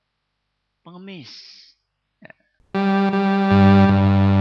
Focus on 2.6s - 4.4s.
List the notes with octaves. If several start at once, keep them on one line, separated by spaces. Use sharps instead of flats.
G3
G3
G2
G2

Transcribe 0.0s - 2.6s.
Pengemis. Ya.